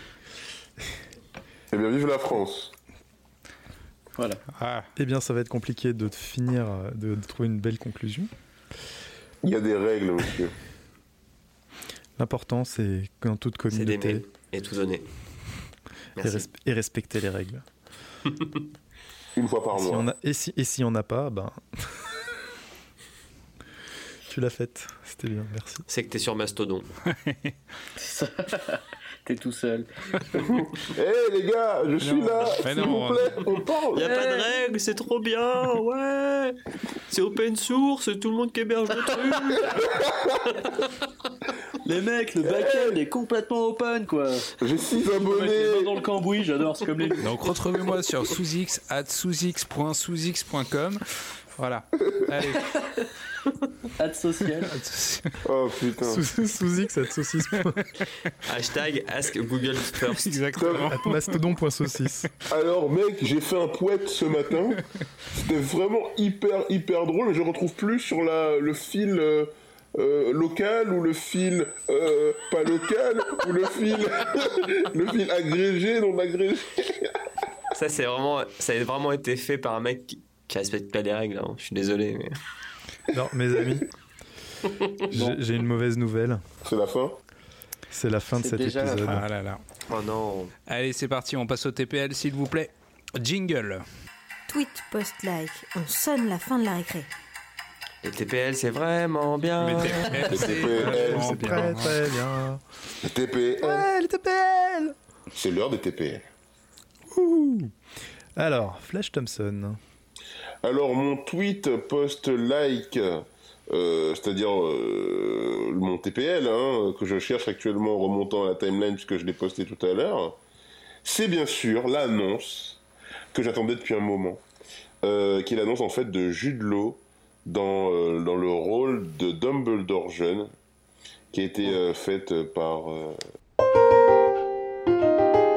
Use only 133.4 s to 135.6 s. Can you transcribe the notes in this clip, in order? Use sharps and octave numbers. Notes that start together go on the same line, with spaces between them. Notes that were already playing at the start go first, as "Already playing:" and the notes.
C5
A#4
A#4
G4
F4
D#4
G4
G#4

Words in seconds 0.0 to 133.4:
Eh bien, vive la France. Voilà. Ah, Eh bien, ça va être compliqué de finir, de, de trouver une belle conclusion. Il y a des règles, monsieur. L'important, c'est que dans toute C'est d'aimer communauté, et tout donner. et, res- et respecter les règles. Une fois par Si mois. on a, et si et si on n'a pas, ben. tu l'as faite. C'était bien, merci. C'est que t'es sur Mastodon. C'est ça. T'es tout seul. Eh les gars, je suis non, là, mais s'il non, vous plaît, on parle. Y a pas de règles, c'est trop bien, ouais. C'est open source, c'est tout le monde qui héberge le truc. Les mecs, le back-end est complètement open, quoi. J'ai 6 Mettre les mains abonnés. dans le cambouis, j'adore, c'est comme les... donc retrouvez-moi sur sousx at sousx.sousx.com. Voilà. Allez. Ad social. Oh putain. Sous, sous X, à saucisse. Hashtag Ask Google First. Exactement. at mastodon.saucisse. Alors mec, j'ai fait un poète ce matin. C'était vraiment hyper hyper drôle, mais je retrouve plus sur la, le fil euh, euh, local ou le fil euh, pas local ou le fil le fil agrégé non agrégé. Ça, c'est vraiment, ça a vraiment été fait par un mec qui, qui respecte pas les règles. hein. Je suis désolé, mais. Non, mes amis, j'ai j'ai une mauvaise nouvelle. C'est la fin. C'est la fin de cet déjà la épisode. Ah là là. Oh non. Allez, c'est parti, on passe au TPL s'il vous plaît. Jingle. Tweet, post, like, on sonne la fin de la récré. Les TPL, c'est vraiment bien. Mais TPL, c'est très très bien. Les TPL. Ouais, les TPL C'est l'heure des TPL. Alors, Flash Thompson. Alors mon tweet post like, euh, c'est-à-dire euh, mon TPL hein, que je cherche actuellement en remontant à la timeline puisque je l'ai posté tout à l'heure, c'est bien sûr l'annonce que j'attendais depuis un moment, euh, qui est l'annonce en fait de Jude Law dans, euh, dans le rôle de Dumbledore jeune, qui a été euh, faite par,